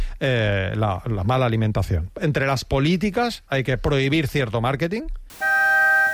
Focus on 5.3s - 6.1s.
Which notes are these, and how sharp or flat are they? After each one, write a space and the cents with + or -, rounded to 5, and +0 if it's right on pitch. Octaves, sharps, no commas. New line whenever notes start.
D#5 +25 G5 +0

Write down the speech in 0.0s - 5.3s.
eh, la, la mala alimentación. Entre las políticas hay que prohibir cierto marketing,